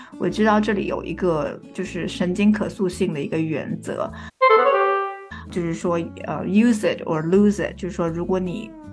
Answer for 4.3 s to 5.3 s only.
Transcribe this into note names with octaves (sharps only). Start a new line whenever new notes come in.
C5
A4
B3
C#5
G4